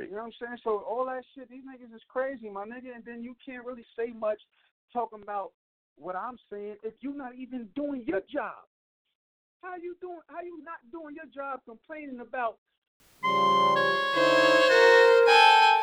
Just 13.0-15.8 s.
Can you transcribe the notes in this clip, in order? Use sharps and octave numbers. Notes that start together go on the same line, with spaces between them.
C#3 F3 G3 C6
C#5
D3 D#4 E4 C5
F#4 A#4
A4 G5 G#5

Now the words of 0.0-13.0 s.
you know what I'm saying? So all that shit, these niggas is crazy, my nigga. And then you can't really say much talking about what I'm saying if you're not even doing your job. How you doing? How you not doing your job? Complaining about